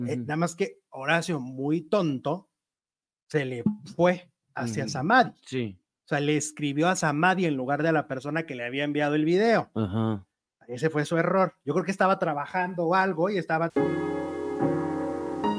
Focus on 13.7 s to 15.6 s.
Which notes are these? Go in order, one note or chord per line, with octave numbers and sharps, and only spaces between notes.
F2 D#3 C#4 G#4
F2 D#3 C#4
G#3 A#5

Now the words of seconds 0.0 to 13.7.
Eh, nada más que Horacio, muy tonto, se le fue hacia Ujú. Samadhi. Sí. O sea, le escribió a Samadhi en lugar de a la persona que le había enviado el video. Ajá. Ese fue su error. Yo creo que estaba trabajando o algo y estaba.